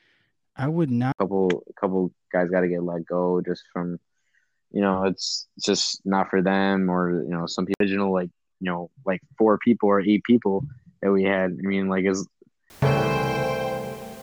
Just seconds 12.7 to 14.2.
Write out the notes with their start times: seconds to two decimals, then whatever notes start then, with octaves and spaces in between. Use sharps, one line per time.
12.82 C2 C#3 E3 A3 C5 G5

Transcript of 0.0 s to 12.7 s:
I would not. A couple a couple guys got to get let go just from, you know, it's just not for them or you know some people original like you know like four people or eight people that we had. I mean, like as